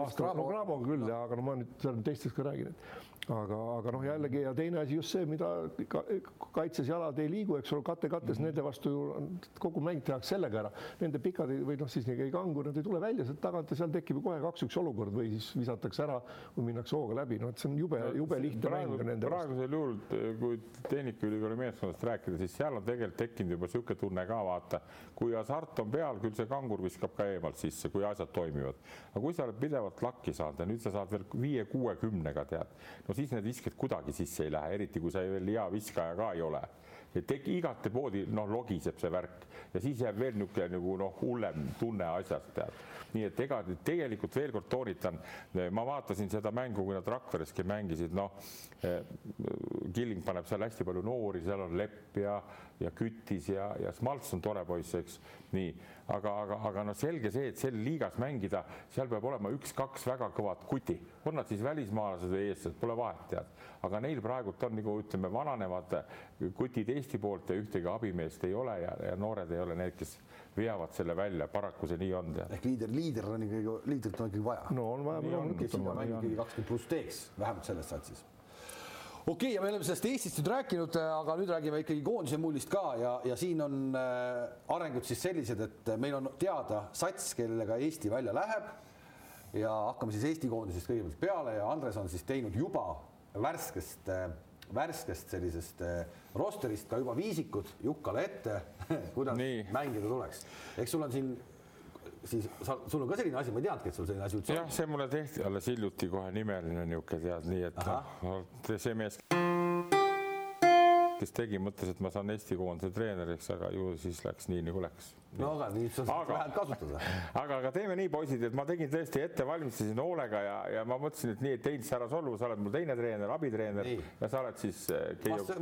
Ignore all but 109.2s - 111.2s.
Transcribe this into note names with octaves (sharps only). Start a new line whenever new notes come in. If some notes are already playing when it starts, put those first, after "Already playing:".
F3
G4
F4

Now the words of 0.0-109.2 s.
no Caramoga küll ja, aga no ma nüüd teistest ka räägin, et aga, aga noh, jällegi ja teine asi just see, mida kaitses jalad ei liigu, eks ole, kate kattes mm -hmm. nende vastu ju kogu mäng tehakse sellega ära, nende pikad või noh, siis ei kangur, nad ei tule välja sealt tagant ja seal tekib ju kohe kaks-üks olukord või siis visatakse ära või minnakse hooga läbi, no et see on jube no,, jube lihtne praegu, mäng nende praegusel juhul, kui Tehnikaülikooli meeskonnast rääkida, siis seal on tegelikult tekkinud juba niisugune tunne ka vaata, kui hasart on peal, küll see kangur viskab ka eemalt sisse, kui asjad toimivad. Aga kui sa oled pidevalt lakki saanud ja nüüd sa saad veel viie-kuuekümnega tead, no siis need visked kuidagi sisse ei lähe, eriti kui sa veel hea viskaja ka ei ole. Et igate poodi noh, logiseb see värk ja siis jääb veel niisugune nagu noh, hullem tunne asjast tead. nii et ega tegelikult veel kord toonitan, ma vaatasin seda mängu, kui nad Rakvereski mängisid, noh eh, Killing paneb seal hästi palju noori, seal on Lepp ja, ja Kütis ja, ja Smalts on tore poiss, eks. Nii, aga, aga, aga noh, selge see, et sel liigas mängida, seal peab olema üks-kaks väga kõvat kuti, on nad siis välismaalased või eestlased, pole vahet, tead, aga neil praegult on nagu ütleme, vananevad kutid Eesti poolt ja ühtegi abimeest ei ole ja, ja noored ei ole need, kes veavad selle välja, paraku see nii on. ehk liider, liider on ikkagi, liidrit on ikkagi vaja. no on vaja. kes juba mängib ikkagi kakskümmend pluss teeks, vähemalt selles satsis okei okay,, ja me oleme sellest Eestist nüüd rääkinud, aga nüüd räägime ikkagi koondise mullist ka ja, ja siin on äh, arengud siis sellised, et meil on teada sats, kellega Eesti välja läheb. ja hakkame siis Eesti koondisest kõigepealt peale ja Andres on siis teinud juba värskest äh, värskest sellisest äh, rosterist ka juba viisikud Jukkale ette kuidas Nii. mängida tuleks. eks sul on siin siis sa, sul on ka selline asi, ma ei teadnudki, et sul selline asi üldse on. jah, see mulle tehti alles hiljuti kohe nimeline niisugune tead, nii et noh, see mees,